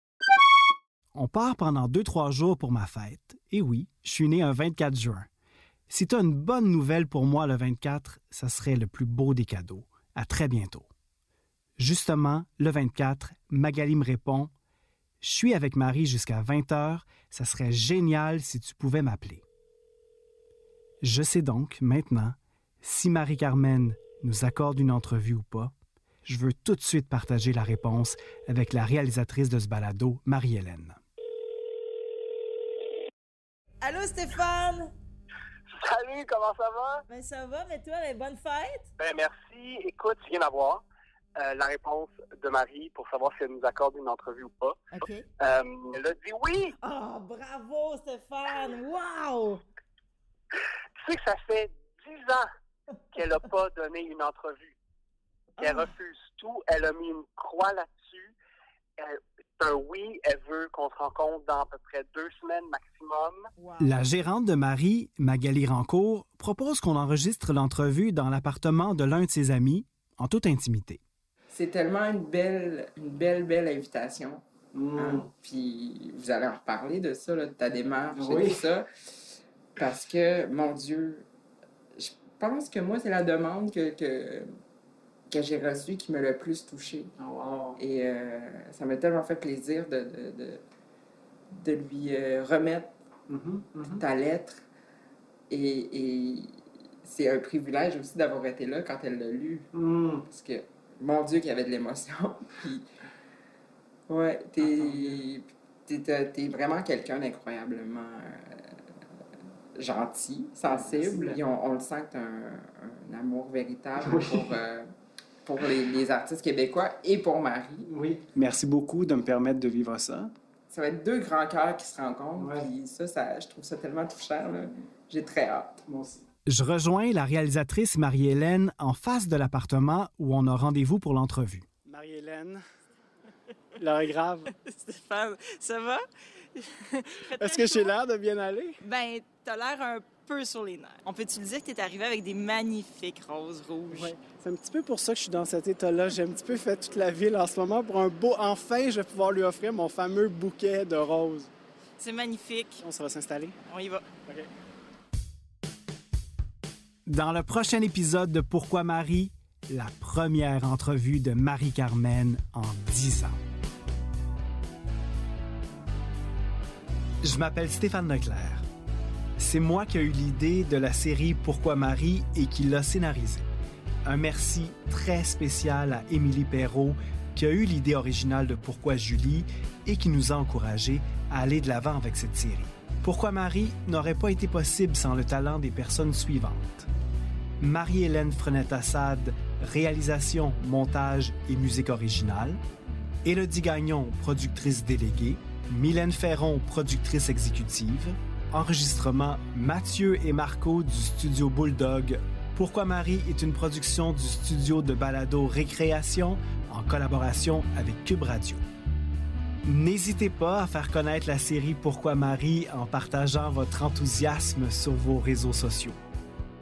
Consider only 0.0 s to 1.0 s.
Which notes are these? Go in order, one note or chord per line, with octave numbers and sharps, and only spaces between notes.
G6
G5
C#6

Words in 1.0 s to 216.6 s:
On part pendant deux, trois jours pour ma fête. Et oui, je suis né un 24 juin. Si tu as une bonne nouvelle pour moi le 24, ça serait le plus beau des cadeaux. À très bientôt. Justement, le 24, Magali me répond Je suis avec Marie jusqu'à 20 heures. Ça serait génial si tu pouvais m'appeler. Je sais donc maintenant si Marie-Carmen nous accorde une entrevue ou pas. Je veux tout de suite partager la réponse avec la réalisatrice de ce balado, Marie-Hélène. Allô Stéphane? Salut, comment ça va? Ben ça va, mais toi, mais bonne fête? Ben merci. Écoute, je viens d'avoir euh, la réponse de Marie pour savoir si elle nous accorde une entrevue ou pas. OK. Euh, elle a dit oui. Oh, bravo Stéphane! Wow! Tu sais que ça fait dix ans qu'elle n'a pas donné une entrevue. Qu'elle refuse tout. Elle a mis une croix là-dessus. Elle- c'est un oui. Elle veut qu'on se rencontre dans à peu près deux semaines maximum. La gérante de Marie, Magali Rancourt, propose qu'on enregistre l'entrevue dans l'appartement de l'un de ses amis, en toute intimité. C'est tellement une belle, une belle, belle invitation. Mm. Hein? Puis vous allez en reparler de ça, là, de ta démarche Oui. et tout ça. Parce que, mon Dieu, je pense que moi, c'est la demande que, que, que j'ai reçue qui m'a le plus touchée. Et euh, ça m'a tellement fait plaisir de, de, de, de lui euh, remettre ta lettre. Et, et c'est un privilège aussi d'avoir été là quand elle l'a lu. Parce que, mon Dieu, qu'il y avait de l'émotion. Puis, ouais, t'es, vraiment quelqu'un d'incroyablement euh, gentil, sensible. Et on, on le sent que t'as un, un amour véritable Oui. pour, pour les, les artistes québécois et pour Marie. Oui. Merci beaucoup de me permettre de vivre ça. Ça va être deux grands cœurs qui se rencontrent. Puis ça, ça, je trouve ça tellement touchant. là. J'ai très hâte. Moi aussi. Je rejoins la réalisatrice Marie-Hélène en face de l'appartement où on a rendez-vous pour l'entrevue. Marie-Hélène, l'heure est grave. Stéphane, ça va? Est-ce que j'ai l'air de bien aller? Ben, t'as l'air un peu sur les nerfs. On peut-tu dire que t'es arrivé avec des magnifiques roses rouges? Ouais. C'est un petit peu pour ça que je suis dans cet état-là. J'ai un petit peu fait toute la ville en ce moment pour un beau. Enfin, je vais pouvoir lui offrir mon fameux bouquet de roses. C'est magnifique. On ça va s'installer. On y va. OK. Dans le prochain épisode de Pourquoi Marie, la première entrevue de Marie-Carmen en 10 ans. Je m'appelle Stéphane Leclerc. C'est moi qui ai eu l'idée de la série Pourquoi Marie et qui l'a scénarisée. Un merci très spécial à Émilie Perrault qui a eu l'idée originale de Pourquoi Julie et qui nous a encouragés à aller de l'avant avec cette série. Pourquoi Marie n'aurait pas été possible sans le talent des personnes suivantes. Marie-Hélène Frenette-Assad, réalisation, montage et musique originale. Élodie Gagnon, productrice déléguée. Mylène Ferron, productrice exécutive. Enregistrement Mathieu et Marco du studio Bulldog. Pourquoi Marie est une production du studio de balado Récréation en collaboration avec Cube Radio. N'hésitez pas à faire connaître la série Pourquoi Marie en partageant votre enthousiasme sur vos réseaux sociaux.